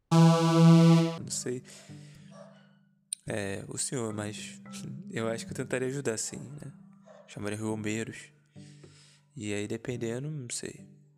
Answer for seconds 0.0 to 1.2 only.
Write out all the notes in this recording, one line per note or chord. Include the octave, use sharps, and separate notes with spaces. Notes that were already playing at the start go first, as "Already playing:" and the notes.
E3